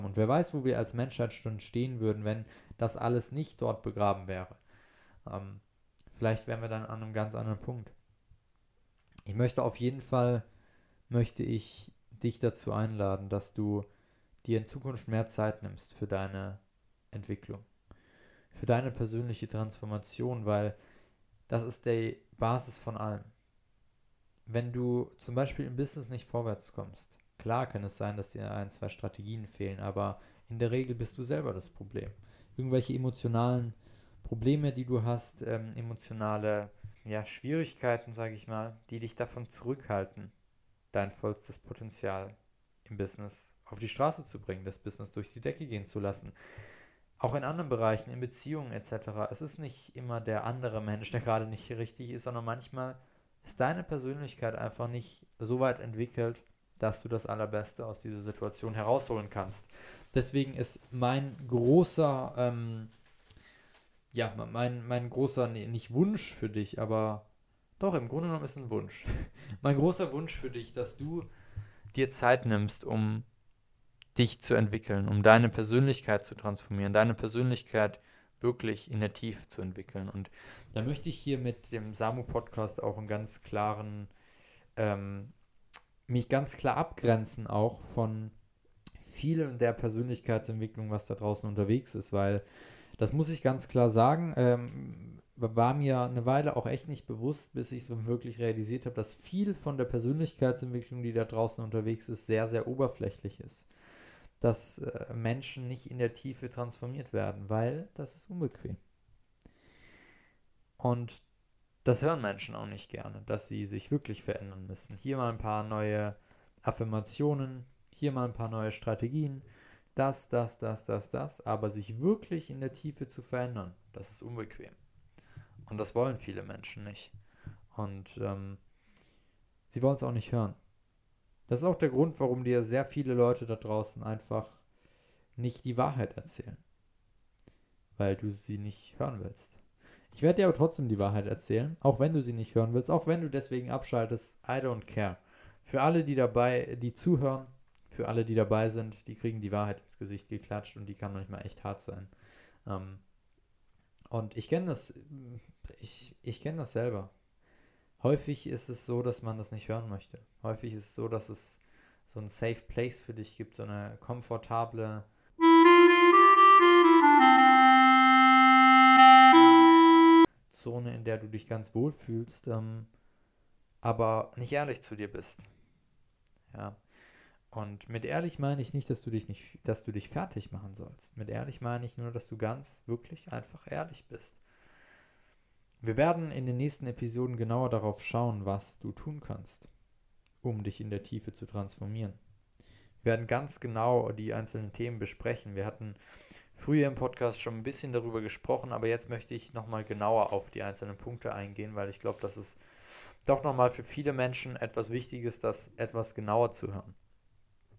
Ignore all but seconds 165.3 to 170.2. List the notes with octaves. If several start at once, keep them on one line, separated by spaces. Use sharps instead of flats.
E4
F4
F4
G4
G4
F4
E4
D4
C4
C4
C4
E4